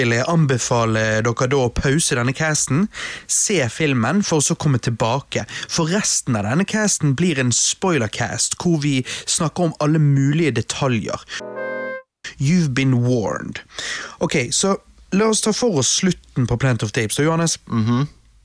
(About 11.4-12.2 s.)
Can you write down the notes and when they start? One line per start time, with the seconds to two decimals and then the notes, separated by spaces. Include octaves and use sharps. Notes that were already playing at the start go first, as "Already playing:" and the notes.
Already playing: B2 G#3 B3 D4
11.55 C5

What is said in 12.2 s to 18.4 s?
You've been warned. Ok, så la oss ta for oss slutten på Plant of Tapes. Og Johannes, Mhm.